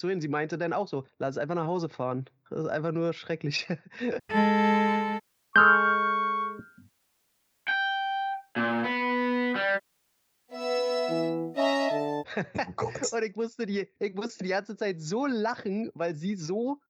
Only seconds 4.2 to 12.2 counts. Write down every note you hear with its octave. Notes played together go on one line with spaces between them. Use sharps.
G#3 A4
G#3 A4 C#6 F6 G6
G5
A#2
B3
G3
B3 E5 E6
E3
C#4 D#5 E5 A#5
D3 A5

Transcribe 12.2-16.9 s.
Oh und ich musste die, ich musste die ganze Zeit so lachen, weil sie so